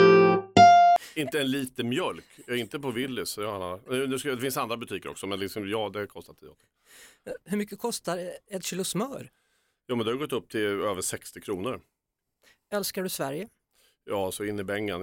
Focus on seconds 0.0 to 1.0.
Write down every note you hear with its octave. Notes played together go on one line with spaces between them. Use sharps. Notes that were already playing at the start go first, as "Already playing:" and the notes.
Already playing: A2 F3 G4
F5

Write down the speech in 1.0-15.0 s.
Inte en liter mjölk, jag är inte på Willys. Eh, nu ska, det finns andra butiker också, men liksom, ja det kostar 10,80. Hur mycket kostar ett kilo smör? Ja, men det har gått upp till över 60 kronor. Älskar du Sverige? Ja, så in i bängen.